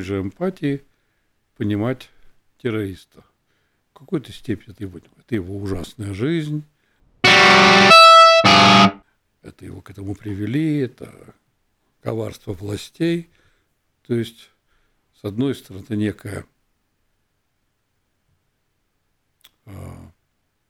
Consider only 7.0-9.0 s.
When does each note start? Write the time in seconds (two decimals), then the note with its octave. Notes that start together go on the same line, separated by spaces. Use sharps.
7.25 G3 F#4
7.91 E5
8.45 G2 G#4